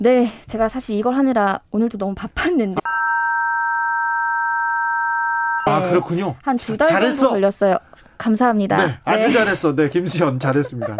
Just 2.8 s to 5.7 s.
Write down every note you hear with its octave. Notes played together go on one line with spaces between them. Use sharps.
A#5 E6 G6